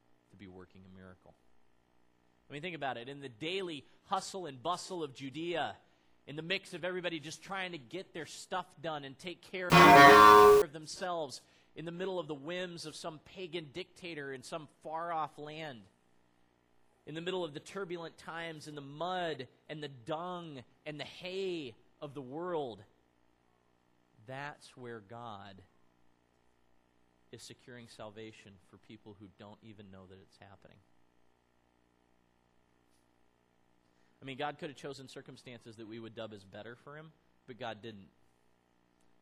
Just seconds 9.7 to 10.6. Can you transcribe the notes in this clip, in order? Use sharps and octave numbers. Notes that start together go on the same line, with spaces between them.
E2
G2
C#3
G#2